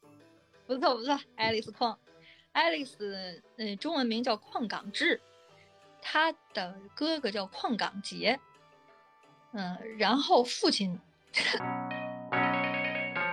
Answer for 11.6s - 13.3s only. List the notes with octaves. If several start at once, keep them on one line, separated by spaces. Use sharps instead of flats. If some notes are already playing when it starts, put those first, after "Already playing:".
Already playing: B2 F#3 C#4 C#5
D#5
B2 F#3 C#4 C#5
D#5
C#5
D#5
C#5
D#5
C#5
F3 C#5